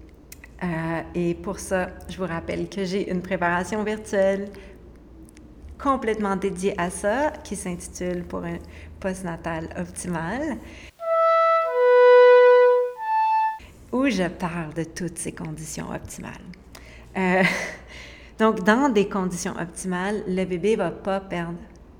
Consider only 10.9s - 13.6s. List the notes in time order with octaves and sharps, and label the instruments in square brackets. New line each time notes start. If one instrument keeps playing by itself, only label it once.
[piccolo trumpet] E5
B4
A5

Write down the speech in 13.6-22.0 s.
où je parle de toutes ces conditions optimales. Euh, donc, dans des conditions optimales, le bébé ne va pas perdre